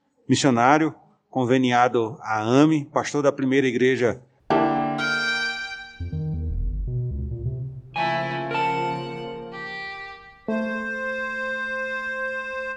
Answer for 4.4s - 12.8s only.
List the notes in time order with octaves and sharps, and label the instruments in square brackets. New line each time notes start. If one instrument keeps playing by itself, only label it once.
[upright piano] D3 [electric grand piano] A#3 [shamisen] E4 G4 A4
[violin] G5 [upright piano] F6
[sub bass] F2
D#3
E2
E1
G1
B2
C#2
A#2
C3
[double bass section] C#3 F3 A#3 [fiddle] A3 E4 [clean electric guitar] G#5
[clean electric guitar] A#4 A5 [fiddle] F#5
[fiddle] G4
[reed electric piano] A3 [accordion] C5